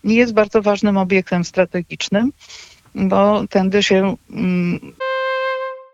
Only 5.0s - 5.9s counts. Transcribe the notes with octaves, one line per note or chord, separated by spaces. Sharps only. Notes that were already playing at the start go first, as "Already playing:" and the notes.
Already playing: C5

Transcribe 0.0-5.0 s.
Jest bardzo ważnym obiektem strategicznym bo tędy się mm,